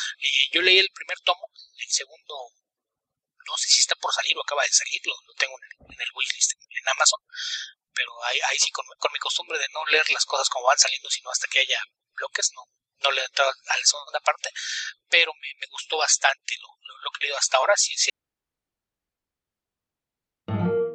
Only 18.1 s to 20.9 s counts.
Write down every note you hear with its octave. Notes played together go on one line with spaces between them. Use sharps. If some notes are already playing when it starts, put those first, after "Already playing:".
A2
G#3
F3
A#3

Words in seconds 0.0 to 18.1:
Eh, yo leí el primer tomo, el segundo no sé si está por salir o acaba de salir, lo, lo tengo en el, en el, wishlist en Amazon, pero ahí, ahí sí con, con, mi costumbre de no leer las cosas como van saliendo, sino hasta que haya bloques, no, no le he entrado a la segunda parte, pero me, me gustó bastante lo, lo, lo, que he leído hasta ahora, sí, sí